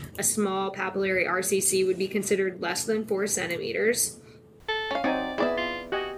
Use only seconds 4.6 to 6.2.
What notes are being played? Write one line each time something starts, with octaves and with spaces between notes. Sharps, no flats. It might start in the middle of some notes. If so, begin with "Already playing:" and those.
A4
C#4 F5
F#3 C4 D#4 D5 G#5
B3 E4 G#4 D5 E5
F4
F#4 G4 D#5 G#5